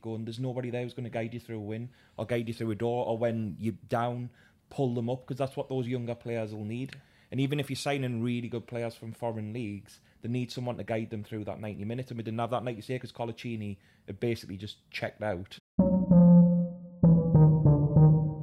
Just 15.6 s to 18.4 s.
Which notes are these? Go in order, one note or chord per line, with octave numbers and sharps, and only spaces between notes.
F#3
F3
E3
D#3
D3
D#3